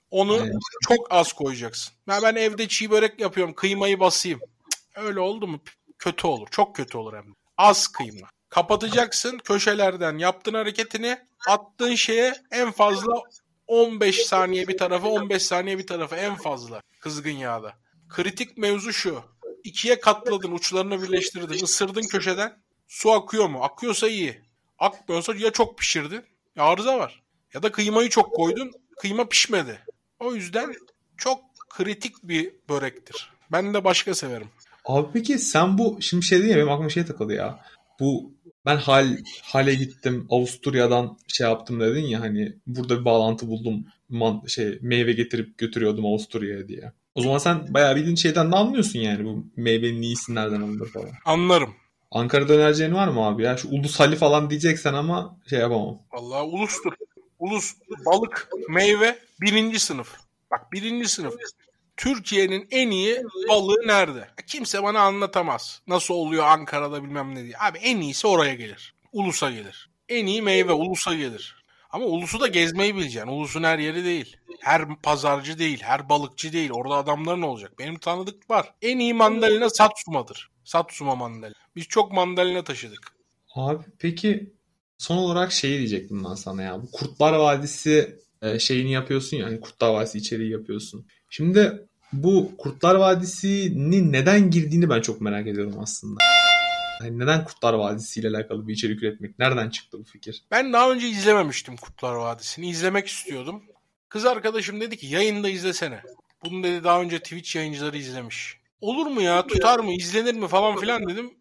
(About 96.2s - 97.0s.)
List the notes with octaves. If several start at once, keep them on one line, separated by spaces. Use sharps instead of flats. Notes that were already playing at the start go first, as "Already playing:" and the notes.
Already playing: F5